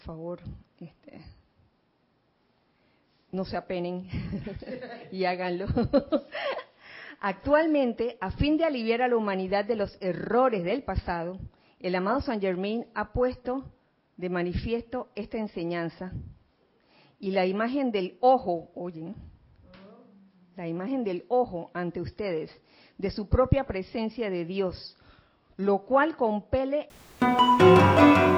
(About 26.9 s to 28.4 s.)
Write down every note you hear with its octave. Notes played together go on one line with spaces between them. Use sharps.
B3
B5
G#2 F3 F#4
G2 C#3
B3 D4 E5
F#2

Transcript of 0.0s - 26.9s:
favor, este, no se apenen y háganlo. Actualmente, a fin de aliviar a la humanidad de los errores del pasado, el amado Saint Germain ha puesto de manifiesto esta enseñanza y la imagen del ojo, oye, la imagen del ojo ante ustedes, de su propia presencia de Dios, lo cual compele